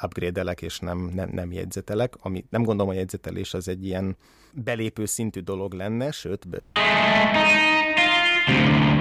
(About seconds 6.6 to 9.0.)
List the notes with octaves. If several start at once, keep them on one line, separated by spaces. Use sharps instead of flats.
G#3 A3
D#4
F4
D2 C3